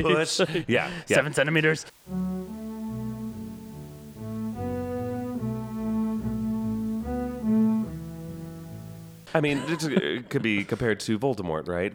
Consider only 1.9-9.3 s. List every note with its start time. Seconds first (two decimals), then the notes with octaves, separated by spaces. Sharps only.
2.06 D2 F#3
2.48 D2 A3
2.88 B1 B2
3.30 F#1 F#2 A3
3.72 D2
4.13 A1 A2 A3
4.54 F#1 F#2 B3
4.95 A1 A2
5.37 B1 B2 A3
5.78 A1 A2
6.20 B1 A2 A3
6.60 A1 A2
7.02 D2 B3
7.43 B1 A2 A3
7.85 D2 E3
8.26 F#1 F#2
8.67 A1 A2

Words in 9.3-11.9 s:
I mean, it could be compared to Voldemort, right?